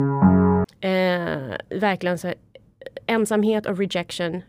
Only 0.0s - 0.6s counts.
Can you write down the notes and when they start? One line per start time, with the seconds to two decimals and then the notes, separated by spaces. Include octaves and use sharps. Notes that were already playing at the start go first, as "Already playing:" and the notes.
Already playing: C#3
0.22 F#2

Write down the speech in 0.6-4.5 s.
Eh, verkligen så här, ensamhet och rejection.